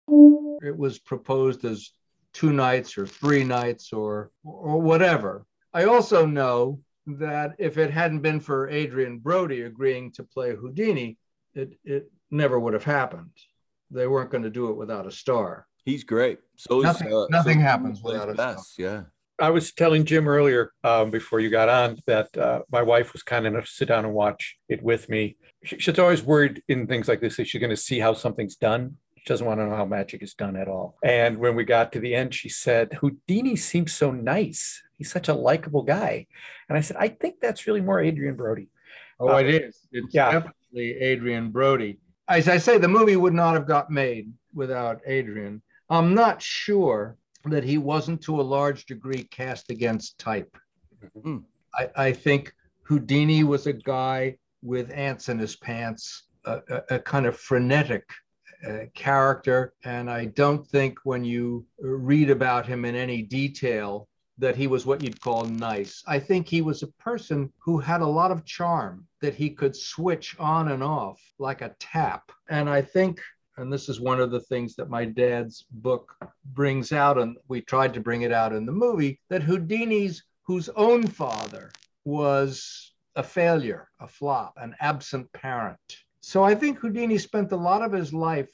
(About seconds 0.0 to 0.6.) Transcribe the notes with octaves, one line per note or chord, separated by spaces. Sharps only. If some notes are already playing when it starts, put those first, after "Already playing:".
D4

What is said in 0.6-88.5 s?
it was proposed as two nights or three nights or or whatever. I also know that if it hadn't been for Adrian Brody agreeing to play Houdini, it it never would have happened. They weren't going to do it without a star. He's great. So is, Nothing- uh, nothing so happens without a Bess, Yeah. I was telling Jim earlier um, before you got on that uh, my wife was kind enough to sit down and watch it with me. She, she's always worried in things like this that she's going to see how something's done. She doesn't want to know how magic is done at all. And when we got to the end, she said, Houdini seems so nice. He's such a likable guy. And I said, I think that's really more Adrian Brody. Oh, Uh, it is. It's yeah. definitely Adrian Brody. As I say, the movie would not have got made without Adrian. I'm not sure that he wasn't to a large degree cast against type. Hmm. I, I think Houdini was a guy with ants in his pants, a, a, a kind of frenetic uh, character. And I don't think when you read about him in any detail that he was what you'd call nice. I think he was a person who had a lot of charm that he could switch on and off like a tap. And I think, and this is one of the things that my dad's book brings out, and we tried to bring it out in the movie, that Houdini's, whose own father was a failure, a flop, an absent parent. So I think Houdini spent a lot of his life